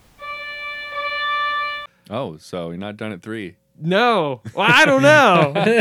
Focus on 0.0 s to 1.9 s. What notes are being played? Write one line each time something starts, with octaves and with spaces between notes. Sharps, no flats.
D5
D5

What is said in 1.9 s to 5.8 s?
Oh, so you're not done at three? No, well, I don't know.